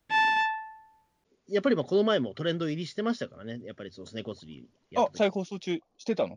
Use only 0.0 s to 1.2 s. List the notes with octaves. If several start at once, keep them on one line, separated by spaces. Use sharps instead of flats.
A5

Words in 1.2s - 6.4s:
やっぱりまあこの前もトレンド入りしてましたからね。やっぱりそのスネコ釣りやった、時あ再放送中してたの？